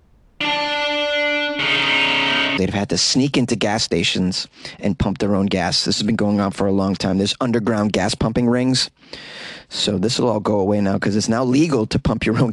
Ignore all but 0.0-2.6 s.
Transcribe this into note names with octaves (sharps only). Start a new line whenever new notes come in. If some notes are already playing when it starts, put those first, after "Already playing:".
D4 A5
C#3 D#4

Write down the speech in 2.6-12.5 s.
They've had to sneak into gas stations and pump their own gas. This has been going on for a long time. There's underground gas pumping rings. So this will all go away now because it's now legal to pump your own